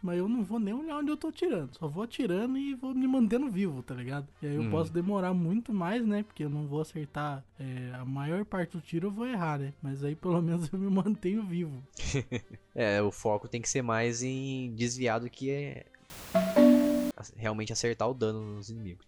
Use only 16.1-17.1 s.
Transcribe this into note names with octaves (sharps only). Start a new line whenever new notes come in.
F#3 E5
B3 D4 D5